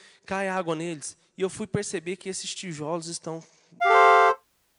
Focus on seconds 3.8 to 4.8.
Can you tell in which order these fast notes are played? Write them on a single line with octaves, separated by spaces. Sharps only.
F5 G4 A4 C5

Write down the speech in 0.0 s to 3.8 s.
cai água neles. E eu fui perceber que esses tijolos estão